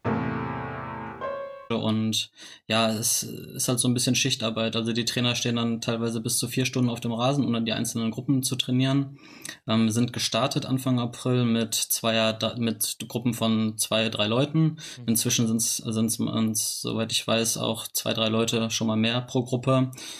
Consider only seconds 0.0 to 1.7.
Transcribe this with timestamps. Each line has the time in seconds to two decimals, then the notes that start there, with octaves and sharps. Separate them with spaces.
0.05 E2 A2 C3 A3 A#3
1.21 C5 C#5